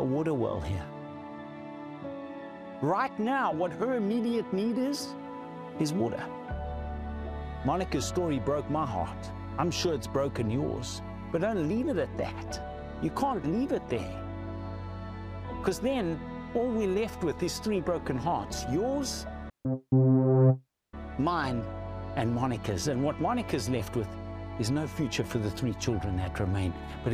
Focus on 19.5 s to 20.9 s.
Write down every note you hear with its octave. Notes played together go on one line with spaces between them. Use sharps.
C3
C3